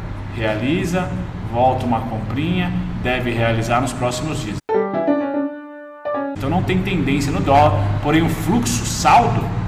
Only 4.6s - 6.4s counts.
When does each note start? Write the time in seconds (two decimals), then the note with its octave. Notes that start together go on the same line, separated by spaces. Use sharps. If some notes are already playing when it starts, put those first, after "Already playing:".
4.69 A4
4.74 G3 G4
4.93 E3 E4
5.07 D4
5.20 C#4
5.34 D4
6.05 D5
6.14 C#4 C#5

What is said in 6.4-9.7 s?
Então não tem tendência no dólar, porém o fluxo saldo